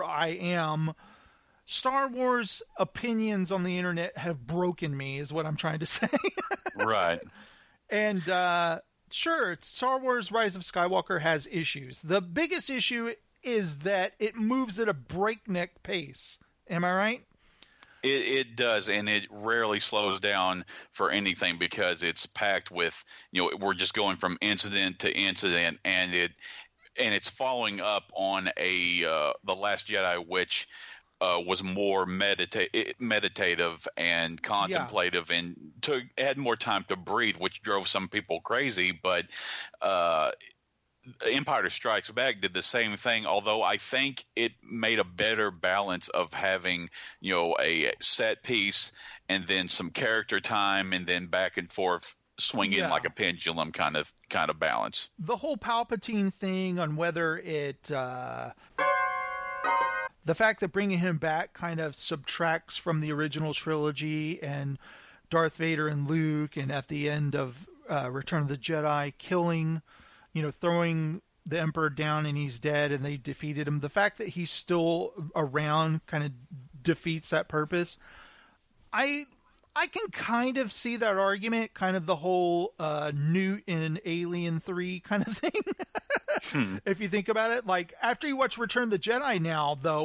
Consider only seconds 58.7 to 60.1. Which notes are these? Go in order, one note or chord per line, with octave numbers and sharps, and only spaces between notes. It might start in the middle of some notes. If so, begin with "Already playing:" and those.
C5 C#5 F#5 C6
D#5 F#5 A#5 C6
C5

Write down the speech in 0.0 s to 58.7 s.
I am. Star Wars opinions on the internet have broken me, is what I'm trying to say. right. And uh, sure, Star Wars Rise of Skywalker has issues. The biggest issue is that it moves at a breakneck pace. Am I right? It, it does, and it rarely slows down for anything because it's packed with you know we're just going from incident to incident, and it and it's following up on a uh, the Last Jedi, which uh, was more medita- meditative and contemplative, and took had more time to breathe, which drove some people crazy. But uh, Empire Strikes Back did the same thing, although I think it made a better balance of having, you know, a set piece and then some character time and then back and forth swinging Yeah. like a pendulum kind of kind of balance. the whole Palpatine thing on whether it uh,